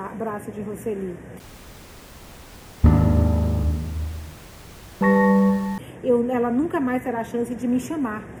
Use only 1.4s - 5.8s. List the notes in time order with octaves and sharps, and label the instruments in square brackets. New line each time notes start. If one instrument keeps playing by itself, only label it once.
[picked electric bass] D#2 G#2 C4 D4
[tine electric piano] G3 B4 A5 C#6 A#6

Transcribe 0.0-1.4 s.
braço de Roseli.